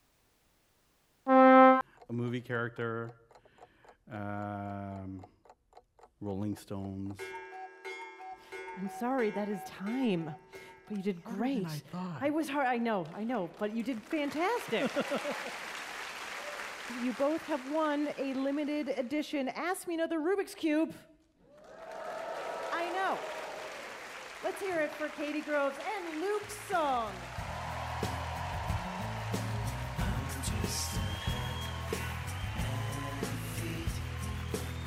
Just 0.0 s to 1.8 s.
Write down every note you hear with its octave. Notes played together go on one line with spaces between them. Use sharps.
C4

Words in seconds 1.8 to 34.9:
a movie character, um, Rolling Stones. I'm sorry, that is time. But you did great. I thought. I was hard. I know, I know, but you did fantastic. you both have won a limited edition Ask Me Another Rubik's Cube. I know. Let's hear it for Katie Groves and Luke Song.